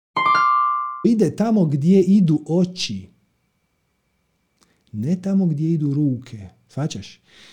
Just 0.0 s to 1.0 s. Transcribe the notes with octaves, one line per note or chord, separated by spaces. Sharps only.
C6
D6
F6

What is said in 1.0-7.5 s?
ide tamo gdje idu oči. Ne tamo gdje idu ruke. Svačaš?